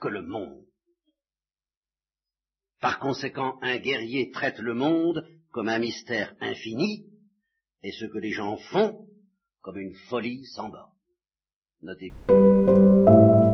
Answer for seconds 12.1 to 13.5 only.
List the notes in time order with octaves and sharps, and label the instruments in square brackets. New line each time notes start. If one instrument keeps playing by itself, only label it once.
[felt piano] G3 B4
G3 C5
A2 E5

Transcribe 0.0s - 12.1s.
que le monde. Par conséquent, un guerrier traite le monde comme un mystère infini, et ce que les gens font comme une folie sans borne. Notez